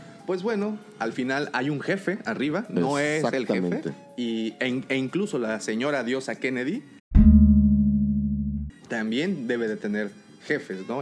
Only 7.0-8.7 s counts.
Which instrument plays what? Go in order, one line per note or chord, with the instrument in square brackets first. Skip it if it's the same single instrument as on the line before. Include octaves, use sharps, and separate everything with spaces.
[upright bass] D2 G#3